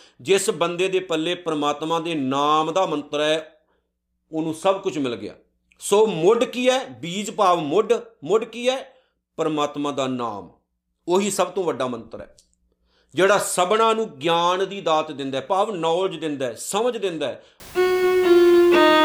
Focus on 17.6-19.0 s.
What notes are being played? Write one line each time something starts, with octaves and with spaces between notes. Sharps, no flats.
F#4
F4
D#4